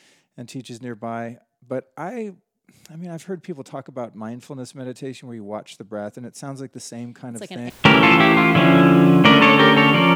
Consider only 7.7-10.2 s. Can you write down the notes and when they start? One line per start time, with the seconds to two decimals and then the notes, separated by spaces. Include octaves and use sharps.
7.85 E3 A3 C#4 G4 A#4
8.03 F4 A4
8.20 E4 G4
8.37 F4
8.55 D3 F3 C#4 E4
9.24 D3 A3 C#4 A#4 D5
9.42 A4 C#5
9.59 G4 A#4
9.77 A4 C#5
9.94 F3 C#4 A#4 D5